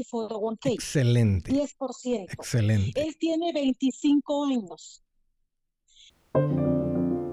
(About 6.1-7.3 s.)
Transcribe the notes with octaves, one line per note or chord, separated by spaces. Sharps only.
D3 C5
F2
D5
F2
F2
F2
F3